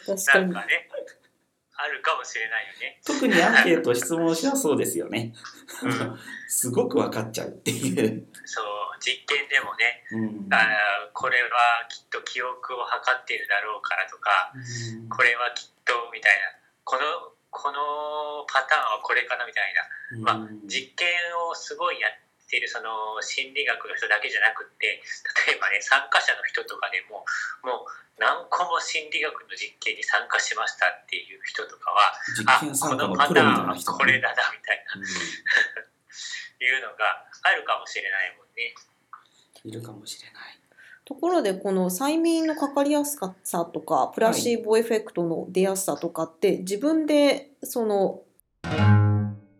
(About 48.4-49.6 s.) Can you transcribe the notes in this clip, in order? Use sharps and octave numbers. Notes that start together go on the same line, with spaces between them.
E2
D#3
G#2